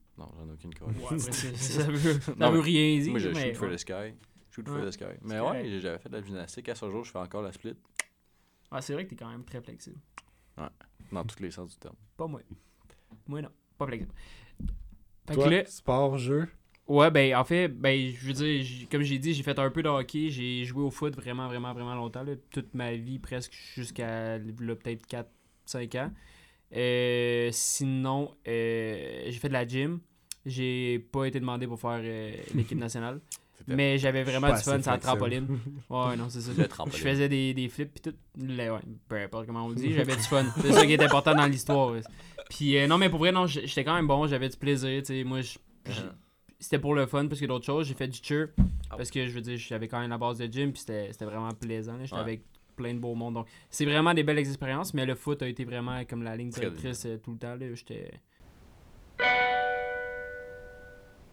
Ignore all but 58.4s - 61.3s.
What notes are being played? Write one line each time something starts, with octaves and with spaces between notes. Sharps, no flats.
B4 D5 F#5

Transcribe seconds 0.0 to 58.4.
Non, j'en ai aucune carrière. Ouais, ça veut, ça Non, veut rien dire. Moi, je shoot for ouais. the sky. Shoot for Ouais. the sky. Mais ouais, j'avais fait de la gymnastique. À ce jour, je fais encore la split. Ah, c'est vrai que t'es quand même très flexible. Dans tous les sens du terme. Pas moi. Moi, non. Pas flexible. Fait Toi, que là, sport, jeu? ouais, ben, en fait, ben, je veux dire, comme j'ai dit, j'ai fait un peu de hockey. J'ai joué au foot vraiment, vraiment, vraiment longtemps. là, toute ma vie, presque jusqu'à peut-être 4-5 ans. Euh, sinon, euh, j'ai fait de la gym. J'ai pas été demandé pour faire euh, l'équipe nationale. Mais j'avais vraiment du fun sur la trampoline. Ouais, non, c'est ça. le trampoline. Je faisais des, des flips pis tout. Le- ouais, peu importe comment on le dit, j'avais du fun. C'est ça qui est important dans l'histoire. ouais. Puis euh, non, mais pour vrai, non, j'étais quand même bon, j'avais du plaisir. Tu sais, moi, Uh-huh. c'était pour le fun parce que d'autres choses. J'ai fait du cheer Ah. parce que je veux dire, j'avais quand même la base de gym puis c'était c'était vraiment plaisant. J'étais Ouais. avec plein de beaux mondes. Donc, c'est vraiment des belles expériences, mais le foot a été vraiment comme la ligne directrice euh, tout le temps. Là. J'étais.